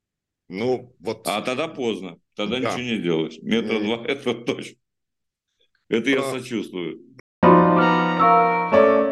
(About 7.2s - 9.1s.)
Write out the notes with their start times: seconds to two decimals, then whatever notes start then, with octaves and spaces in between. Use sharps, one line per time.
7.43 F3 D#4 F#4 C5 D5 B5 C6
7.76 B3 A#5 D6 F6
8.20 A#4 F5 C#6 E6
8.72 A3 C#4 D5